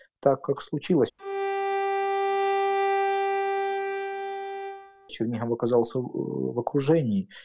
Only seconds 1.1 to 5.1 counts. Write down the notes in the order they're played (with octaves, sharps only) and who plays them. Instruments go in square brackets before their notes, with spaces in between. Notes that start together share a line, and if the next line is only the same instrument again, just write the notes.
[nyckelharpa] G4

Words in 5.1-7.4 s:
Чернигов оказался в окружении.